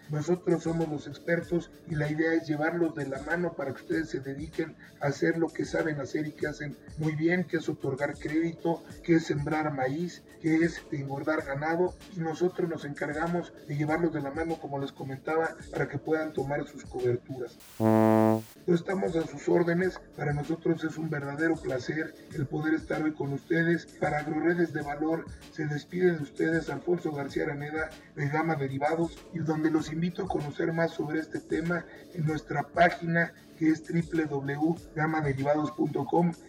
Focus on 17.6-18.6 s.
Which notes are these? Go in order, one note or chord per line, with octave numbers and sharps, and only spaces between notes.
A2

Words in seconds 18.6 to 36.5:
Entonces estamos a sus órdenes. Para nosotros es un verdadero placer el poder estar hoy con ustedes. Para AgroRedes de Valor se despide de ustedes Alfonso García Araneda de Gama Derivados y donde los invito a conocer más sobre este tema en nuestra página que es www.gamaderivados.com